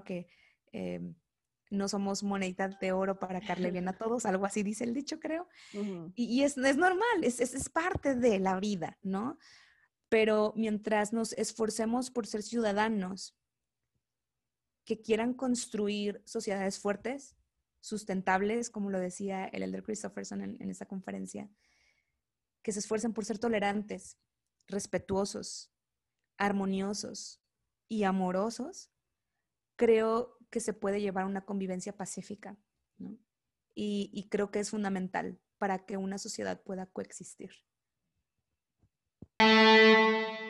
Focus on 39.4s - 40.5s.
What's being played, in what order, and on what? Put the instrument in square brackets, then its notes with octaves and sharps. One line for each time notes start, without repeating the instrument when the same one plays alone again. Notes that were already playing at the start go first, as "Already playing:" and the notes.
Already playing: [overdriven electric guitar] A3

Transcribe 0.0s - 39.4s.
Que em, no somos moneda de oro para caerle bien a todos, algo así dice el dicho, creo. Y, es, es, normal, es, es, parte de la vida, ¿no? Pero mientras nos esforcemos por ser ciudadanos que quieran construir sociedades fuertes, sustentables, como lo decía el elder Christopherson en, en esta conferencia, que se esfuercen por ser tolerantes, respetuosos, armoniosos y amorosos, creo que se puede llevar una convivencia pacífica, ¿no? Y, creo que es fundamental para que una sociedad pueda coexistir.